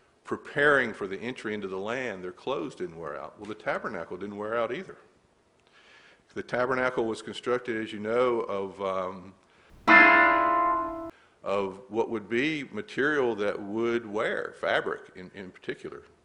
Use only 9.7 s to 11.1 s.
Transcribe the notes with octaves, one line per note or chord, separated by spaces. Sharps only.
D4 E4 F4 G#4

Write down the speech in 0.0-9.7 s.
preparing for the entry into the land, their clothes didn't wear out. Well, the tabernacle didn't wear out either. The tabernacle was constructed, as you know, of, um,